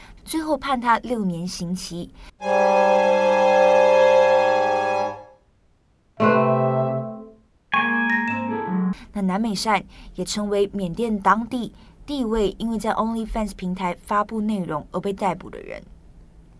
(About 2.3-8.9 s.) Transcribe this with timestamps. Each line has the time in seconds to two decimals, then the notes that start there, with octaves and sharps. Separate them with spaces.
2.41 G#2 G3 C5 G#5 A5
6.20 C3 A3 C4 B4 E5
7.74 G#3 A#3 G#5 C#6
8.10 A#6
8.28 G#2 C4 E7
8.49 E4 G#4 A4
8.68 F#3 G#3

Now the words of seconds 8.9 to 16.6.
那南美善也成为缅甸当地 第一位因为在 OnlyFans 平台发布内容而被逮捕的人。